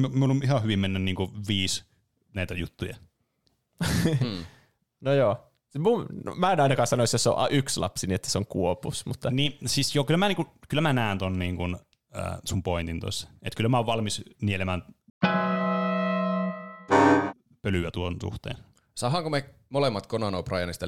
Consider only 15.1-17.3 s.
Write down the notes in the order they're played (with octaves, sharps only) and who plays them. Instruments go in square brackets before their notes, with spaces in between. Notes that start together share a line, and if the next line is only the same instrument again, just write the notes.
[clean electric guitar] F#3 B4 G#5 [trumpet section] D#5 E5 C6
[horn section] G2 C#3 D#4